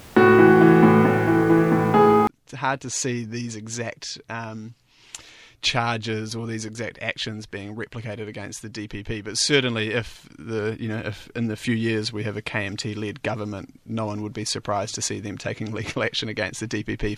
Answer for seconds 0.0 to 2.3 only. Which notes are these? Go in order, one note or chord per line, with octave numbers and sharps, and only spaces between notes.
A2 F#4
E3
E3
A2
A2
E3
E3
A2
A2 G#4